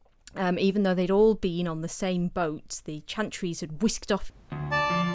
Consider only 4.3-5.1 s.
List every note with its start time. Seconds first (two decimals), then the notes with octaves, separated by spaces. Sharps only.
4.52 D2
4.71 D5 A5
4.90 F3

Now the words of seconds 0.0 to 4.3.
Um, even though they'd all been on the same boat, the Chantrys had whisked off